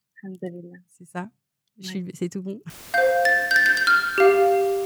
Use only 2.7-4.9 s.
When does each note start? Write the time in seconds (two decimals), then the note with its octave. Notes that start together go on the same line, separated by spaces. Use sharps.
2.94 C5 F5 G6
3.25 A6
3.51 G6
3.56 A6
3.66 G6
3.77 G6
3.87 F6
4.18 G4 F5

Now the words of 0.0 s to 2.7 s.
alhamdulillah. C'est ça? Je suis- C'est tout bon?